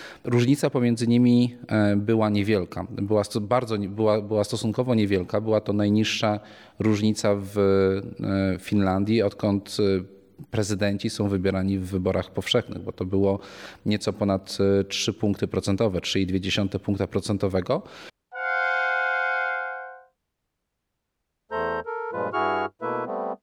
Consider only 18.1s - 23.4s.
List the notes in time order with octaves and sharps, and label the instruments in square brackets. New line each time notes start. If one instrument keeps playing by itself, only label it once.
[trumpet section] C5 F5 F#5 G#5
[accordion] E2 A3 A4 C5 A#5 G6
A4 A#4
G2 A#2 F3 G#3 F4 B4
G2 E4 F#4 G#4 C#6 F6
B2 A3 A#3 E4 B4 E5
G3 A3 B3 C4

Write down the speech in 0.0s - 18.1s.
Różnica pomiędzy nimi e, była niewielka. Była, bardzo, była, była stosunkowo niewielka. Była to najniższa różnica w Finlandii, odkąd prezydenci są wybierani w wyborach powszechnych, bo to było nieco ponad 3 e, punkty procentowe, 3,2 punkta procentowego.